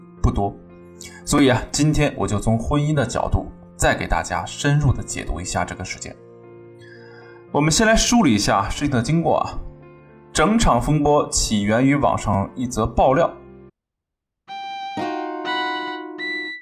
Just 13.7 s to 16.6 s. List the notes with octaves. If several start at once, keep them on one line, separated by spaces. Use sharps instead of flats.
G5
D#4 F4 F#4
F#5 B5
B6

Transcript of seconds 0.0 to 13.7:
不多，所以啊，今天我就从婚姻的角度再给大家深入的解读一下这个事件。我们先来梳理一下事情的经过啊。整场风波起源于网上一则爆料，